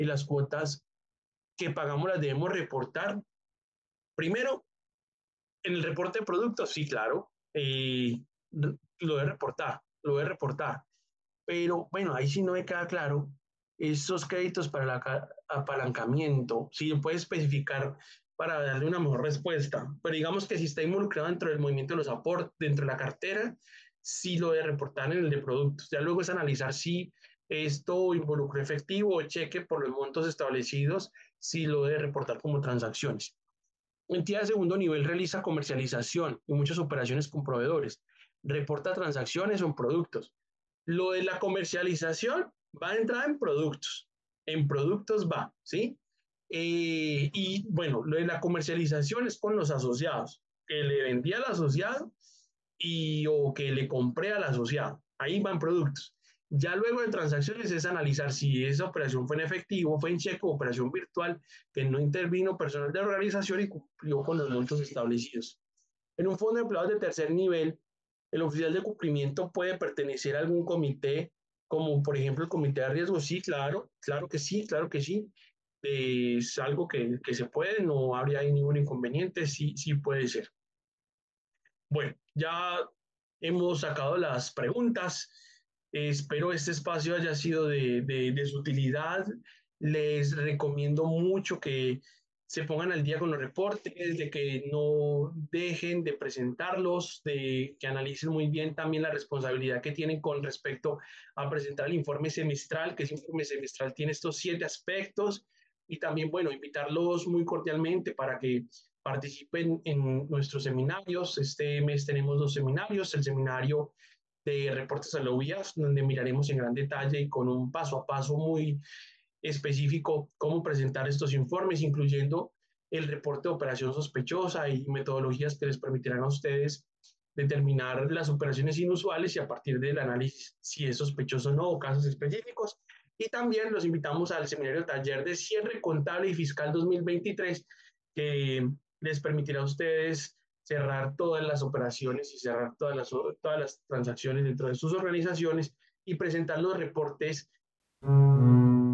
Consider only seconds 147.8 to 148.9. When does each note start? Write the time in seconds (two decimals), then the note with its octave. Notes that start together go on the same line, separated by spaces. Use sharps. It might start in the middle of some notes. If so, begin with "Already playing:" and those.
148.04 C#3
148.36 B2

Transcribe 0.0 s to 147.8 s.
las cuotas que pagamos las debemos reportar. Primero, en el reporte de productos, sí, claro, lo de reportar, lo de reportar. Pero bueno, ahí sí no me queda claro esos créditos para el apalancamiento, si sí, puede especificar para darle una mejor respuesta. Pero digamos que si está involucrado dentro del movimiento de los aportes, dentro de la cartera, sí lo de reportar en el de productos. Ya luego es analizar si esto involucra efectivo o cheque por los montos establecidos, si lo de reportar como transacciones. Entidad de segundo nivel realiza comercialización y muchas operaciones con proveedores. Reporta transacciones o productos. Lo de la comercialización va a entrar en productos. En productos va, ¿sí? Eh, y bueno, lo de la comercialización es con los asociados, que le vendí al asociado y o que le compré al asociado. Ahí van productos. Ya luego de transacciones es analizar si esa operación fue en efectivo, fue en cheque operación virtual, que no intervino personal de organización y cumplió con los montos establecidos. En un fondo de empleados de tercer nivel, el oficial de cumplimiento puede pertenecer a algún comité, como por ejemplo el comité de riesgo. Sí, claro, claro que sí, claro que sí. Es algo que, que se puede, no habría ningún inconveniente, sí, sí puede ser. Bueno, ya hemos sacado las preguntas. Espero este espacio haya sido de, de, su utilidad. Les recomiendo mucho que se pongan al día con los reportes, de que no dejen de presentarlos, de que analicen muy bien también la responsabilidad que tienen con respecto a presentar el informe semestral, que ese informe semestral tiene estos siete aspectos, y también, bueno, invitarlos muy cordialmente para que participen en nuestros seminarios. Este mes tenemos dos seminarios, el seminario de reportes a la UIAS, donde miraremos en gran detalle y con un paso a paso muy específico cómo presentar estos informes, incluyendo el reporte de operación sospechosa y metodologías que les permitirán a ustedes determinar las operaciones inusuales y a partir del análisis si es sospechoso o no o casos específicos. Y también los invitamos al seminario taller de cierre contable y fiscal 2023 que les permitirá a ustedes cerrar todas las operaciones y cerrar todas las, todas las transacciones dentro de sus organizaciones y presentar los reportes